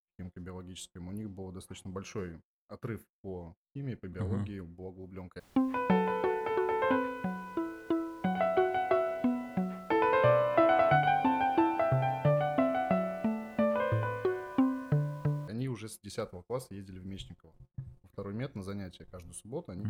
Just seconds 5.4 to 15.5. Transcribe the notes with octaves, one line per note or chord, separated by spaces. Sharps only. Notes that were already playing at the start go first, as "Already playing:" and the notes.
C4
B4
F#3 A4
B4
F#4 A4
A4
F#4
A4
C5
C4 B4
F#3
E4
E4
F#3 F#5
F#5
E5
F#4 F#5
F#5
F#4 E5
B3
F#3
E4 A4
B4
C5
B2 D5
E4 E5
F#5
E5
D3 F#5
F#5
G5
C4 A5
G5
E4 A5
E5
C3
G5
D3 D5
F#5
C4 E5
F#5
F#3 E5
A3
A3 D5
B4
C5
A2
B4
F#4
C4
D3
D3